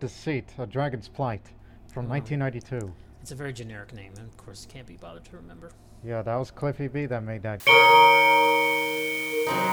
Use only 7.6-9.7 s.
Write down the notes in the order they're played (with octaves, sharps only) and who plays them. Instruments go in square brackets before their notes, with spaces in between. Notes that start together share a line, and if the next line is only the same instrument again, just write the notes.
[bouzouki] D#3 A#4 C#5 [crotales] C#7 D7 G7
[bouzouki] F#3 C4 D#4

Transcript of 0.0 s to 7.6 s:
Deceit, A Dragon's Plight, from Oh. 1992. It's a very generic name, and of course can't be bothered to remember. Yeah, that was Cliffy B that made that